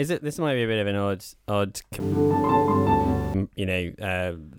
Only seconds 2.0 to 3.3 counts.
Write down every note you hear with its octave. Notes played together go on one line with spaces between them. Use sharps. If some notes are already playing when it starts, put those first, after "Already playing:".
Already playing: G2 D3 E3
D3
D3 A5
C6
D3 A5
G2 C6
D2 A5
D2